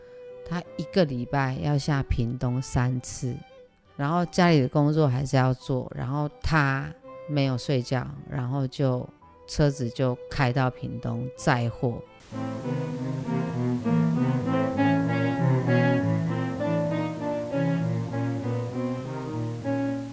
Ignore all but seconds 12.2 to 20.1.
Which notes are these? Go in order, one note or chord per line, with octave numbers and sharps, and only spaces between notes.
A2 E3 C4
C3 D#3 B3
C3 D#3
C3 E3 A#3
B2
A2 E3 A#3
C3 D#3 B3
A2 E3 C4
A2 E3 C#4
A#2 C#4
C3 E3
B2 C#4
A2 E3
A#2 C4
A2 E3 D4
A#2 D#4
A#2 D4
C3 E3 C#4
A#2
A#2 C#4
A#2 B3
B2 C4
C3 D#3
A#2
A#2 C#4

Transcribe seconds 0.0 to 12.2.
他一个礼拜要下屏东三次，然后家里的工作还是要做，然后他没有睡觉，然后就。车子就开到屏东载货，